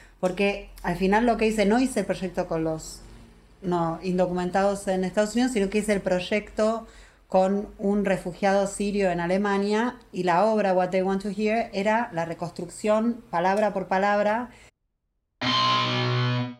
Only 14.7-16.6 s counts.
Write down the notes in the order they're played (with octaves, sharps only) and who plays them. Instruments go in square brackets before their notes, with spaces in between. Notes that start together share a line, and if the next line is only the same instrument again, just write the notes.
[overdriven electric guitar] B2 C6